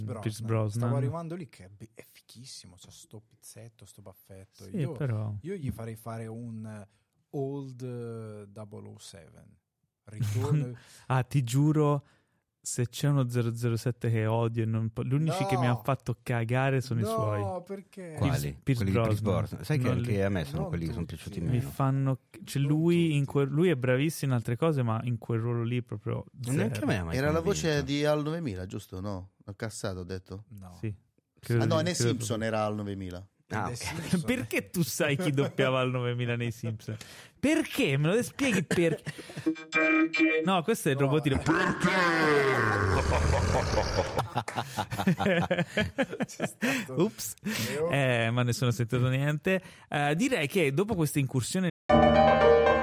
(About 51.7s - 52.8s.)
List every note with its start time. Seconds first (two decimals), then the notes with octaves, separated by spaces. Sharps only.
51.89 D#2 D#3 A3 D5 F#5
52.02 D5 F#5
52.14 D#5 G5
52.27 C5 D#5
52.41 A#4 D5
52.66 C5